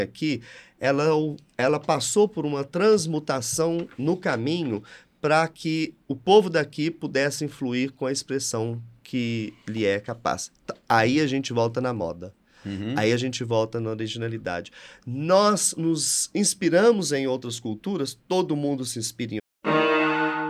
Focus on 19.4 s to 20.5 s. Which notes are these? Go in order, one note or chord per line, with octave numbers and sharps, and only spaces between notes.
D#3 E4 D5
A5 F#6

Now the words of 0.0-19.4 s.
aqui, ela, ela passou por uma transmutação no caminho para que o povo daqui pudesse influir com a expressão que lhe é capaz. Aí a gente volta na moda. Uhum. Aí a gente volta na originalidade. Nós nos inspiramos em outras culturas, todo mundo se inspira em